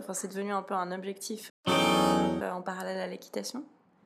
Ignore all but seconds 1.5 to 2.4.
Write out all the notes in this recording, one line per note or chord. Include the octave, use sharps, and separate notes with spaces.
E2 F#3 C#4 D#4 A4 G5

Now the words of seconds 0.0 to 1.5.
enfin c'est devenu un peu un objectif